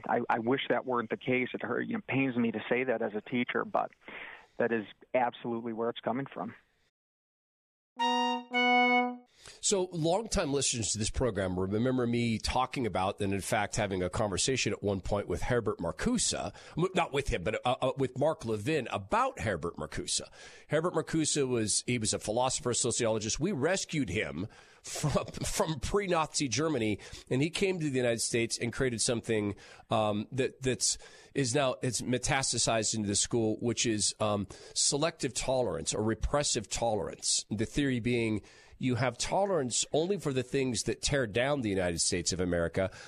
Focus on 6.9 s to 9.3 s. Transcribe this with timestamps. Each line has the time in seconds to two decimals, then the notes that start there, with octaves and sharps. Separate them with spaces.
7.99 B3 A#5
8.53 B3 F#5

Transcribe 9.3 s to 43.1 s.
So, longtime listeners to this program remember me talking about, and in fact, having a conversation at one point with Herbert Marcuse, not with him, but uh, uh, with Mark Levin about Herbert Marcuse. Herbert Marcuse was he was a philosopher, sociologist. We rescued him from from pre-Nazi Germany, and he came to the United States and created something um, that that's is now it's metastasized into the school, which is um, selective tolerance or repressive tolerance. The theory being you have tolerance only for the things that tear down the United States of America.